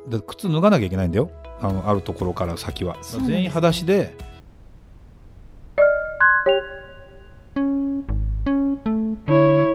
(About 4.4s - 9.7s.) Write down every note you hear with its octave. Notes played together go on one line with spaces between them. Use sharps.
D5 D#5 F6
C6 F#6 G#6
G4 C#5 G5 F7
C#4
G#1
C#4
A3
D3 E4 C#5